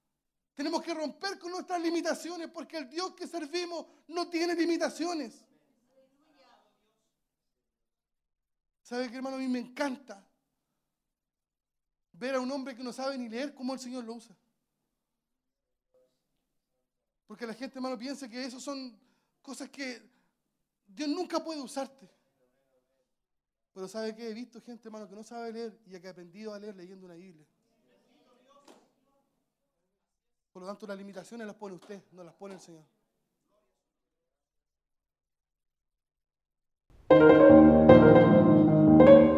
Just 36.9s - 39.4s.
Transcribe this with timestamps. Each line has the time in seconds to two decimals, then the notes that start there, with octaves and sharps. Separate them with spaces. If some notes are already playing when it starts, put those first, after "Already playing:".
37.10 D#3 C5
37.20 A#4
37.29 D#3 C5
37.40 C#5
37.49 D#2
37.69 D#3
37.89 A#1 C5
38.02 A#4
38.09 A#1
38.15 C5
38.28 G#2
38.48 D#3
38.68 D#3
38.87 D#2
39.00 C5
39.07 D#2 C#5